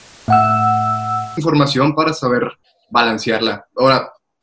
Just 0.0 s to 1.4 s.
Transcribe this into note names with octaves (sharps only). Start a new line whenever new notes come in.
A2 F#5 E6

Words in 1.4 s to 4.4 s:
información para saber balancearla. Ahora,